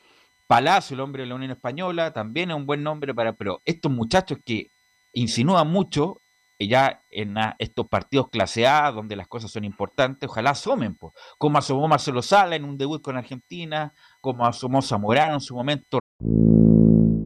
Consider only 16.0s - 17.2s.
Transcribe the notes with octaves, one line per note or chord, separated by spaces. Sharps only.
A1